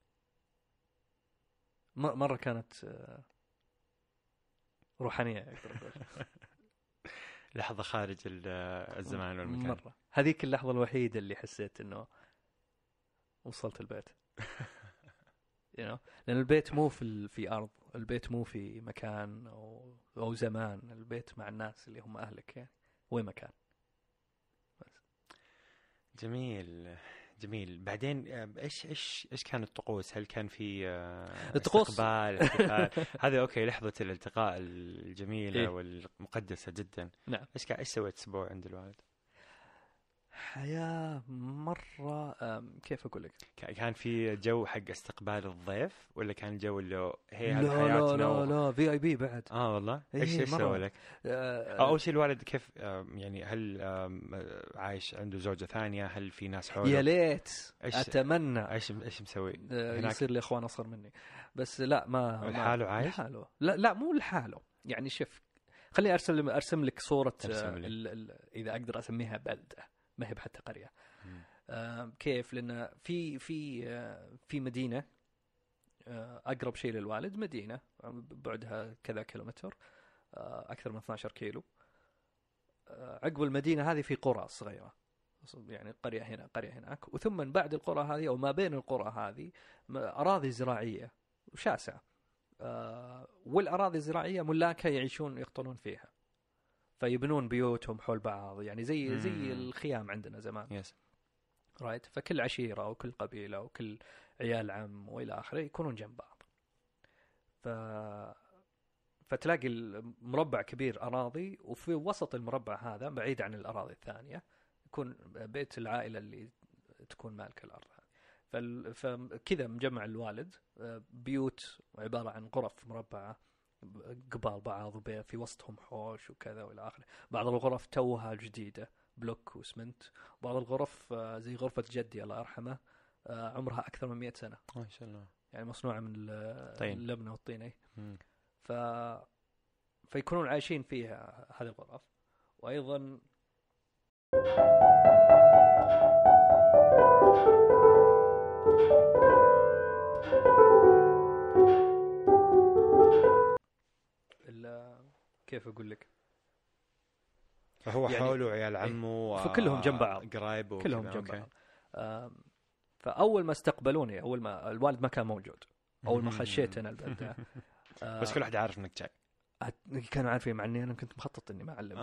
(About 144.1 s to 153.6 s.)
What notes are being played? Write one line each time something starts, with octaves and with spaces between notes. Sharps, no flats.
C5
E5
F#5
E5
E5
F#5
E5
E5
F#5
E5
D5
C5
B4
G4
A4
B4
A4
B4
A4
D5
B4
C5
B4
C5
B4
A4
G4
F#4
F#4
G4
F#4
A4
G4
A4
B4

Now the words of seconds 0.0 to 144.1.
م- مرة كانت آه، أقول لحظة خارج ال- الزمان والمكان. مرة. هذيك اللحظة الوحيدة اللي حسيت إنه وصلت البيت. You know? لأن البيت مو في في أرض. البيت مو في مكان أو أو زمان. البيت مع الناس اللي هم أهلك يعني. وين مكان؟ جميل. جميل بعدين آه، إيش إيش إيش كانت الطقوس؟ هل كان في آه، الطقوس- استقبال؟ هذا أوكي لحظة الالتقاء الجميلة إيه. والمقدسة جدا نعم إيش كان إيش سويت أسبوع عند الوالد؟ حياة مرة أم، كيف أقول لك؟ كا- كان في جو حق استقبال الضيف ولا كان جو اللي هي لا لا لا لا VIP بعد آه والله إيه، إيش إيش. سوى لك؟ آه، أو اول شيء الوالد كيف يعني هل آه، عايش عنده زوجة ثانية؟ هل في ناس حوله؟ يا ليت إيش- أتمنى إيش إيش مسوي؟ آه، هناك يصير لي أخوان أصغر مني بس لا ما لحاله عايش؟ لحاله لا لا مو لحاله يعني شوف خليني أرسل أرسم لك صورة أرسم آه، ال إذا أقدر أسميها بلدة ما هي بحتى قرية. آه كيف؟ لأن في في آه في مدينة آه أقرب شيء للوالد مدينة بعدها كذا كيلومتر آه أكثر من 12 كيلو. آه عقب المدينة هذه في قرى صغيرة. يعني قرية هنا قرية هناك. وثم بعد القرى هذه أو ما بين القرى هذه أراضي زراعية شاسعة. آه والأراضي الزراعية ملاكها يعيشون يقطنون فيها. فيبنون بيوتهم حول بعض. يعني زي زي مم. الخيام عندنا زمان. yes right فكل عشيرة وكل قبيلة وكل عيال عم وإلى آخره يكونون جنب بعض. ف فتلاقي المربع كبير أراضي وفي وسط المربع هذا بعيد عن الأراضي الثانية يكون بيت العائلة اللي تكون مالك الأرض فكذا مجمع الوالد آه، بيوت عبارة عن غرف مربعة. قبال بعض وبي- في وسطهم حوش وكذا والى آخره بعض الغرف توها جديدة بلوك واسمنت بعض الغرف آه، زي غرفة جدي الله يرحمه آه، عمرها أكثر من 100 سنة ما شاء الله يعني مصنوعة من. اللبنه والطين إيه. ف فيكونون عايشين فيها هذه الغرف وأيضا